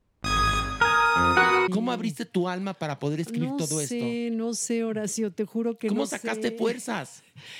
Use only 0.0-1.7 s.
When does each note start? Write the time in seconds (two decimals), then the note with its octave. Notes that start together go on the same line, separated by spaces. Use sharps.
0.23 G#1 D#6 G#6
0.81 A#4 G#5 D#6
1.16 F2
1.37 F#4 A#4 B4 F#5